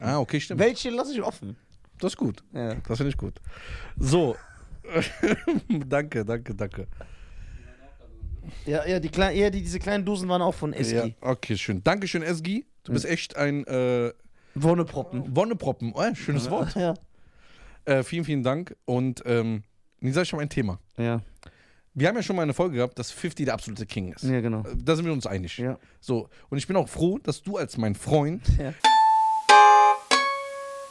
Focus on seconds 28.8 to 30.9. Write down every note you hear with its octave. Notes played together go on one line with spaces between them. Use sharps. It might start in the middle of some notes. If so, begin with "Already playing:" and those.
A5
G#4 C5 D5
C#5 C#6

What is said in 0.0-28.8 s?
Ah, okay, stimmt. Welche lasse ich offen? Das ist gut. Ja. Das finde ich gut. So. danke, danke, danke. Ja, ja, die kleinen, ja, die, diese kleinen Dosen waren auch von Eski. Ja, okay, schön. Dankeschön, Esgi. Du bist echt ein äh, Wonneproppen. Wonneproppen. Oh, schönes Wort. Ja. Äh, vielen, vielen Dank. Und ähm, Nisa, ich habe ein Thema. Ja, Wir haben ja schon mal eine Folge gehabt, dass 50 der absolute King ist. ja genau. Äh, Da sind wir uns einig. Ja. So, und ich bin auch froh, dass du als mein Freund, Ja.